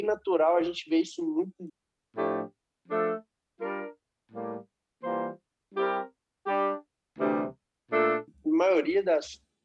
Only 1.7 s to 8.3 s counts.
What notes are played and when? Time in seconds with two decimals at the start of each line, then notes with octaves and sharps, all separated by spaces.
2.17 A2 F3 A3 D4 G4
2.89 F3 A3 D4 A4
3.60 G3 D4 F4 A#4
4.32 A2 G3 A#3
5.04 E3 G3 A#3 F4 C5
5.75 G3 C4 E4 G4 A#4
6.47 G3 D4 G4
7.19 D2 C3 E3 G3
7.91 A#2 A3 D4 A4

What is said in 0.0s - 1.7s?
natural, a gente vê isso muito,